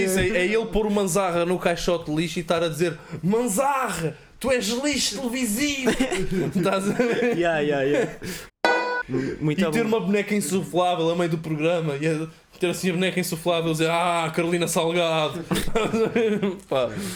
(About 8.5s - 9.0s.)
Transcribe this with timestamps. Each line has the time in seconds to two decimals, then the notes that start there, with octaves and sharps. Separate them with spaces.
8.65 B4